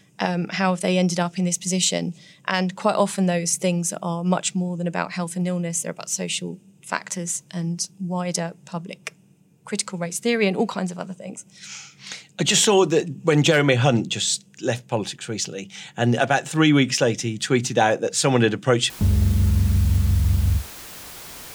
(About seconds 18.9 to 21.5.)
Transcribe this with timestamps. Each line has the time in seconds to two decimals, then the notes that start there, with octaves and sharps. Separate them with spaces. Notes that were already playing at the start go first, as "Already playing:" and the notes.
19.01 G1 C#2 F#2 G#3